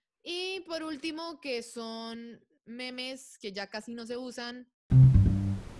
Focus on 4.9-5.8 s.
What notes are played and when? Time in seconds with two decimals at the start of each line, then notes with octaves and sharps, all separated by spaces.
4.91 C3
5.03 E3
5.14 G2
5.26 G2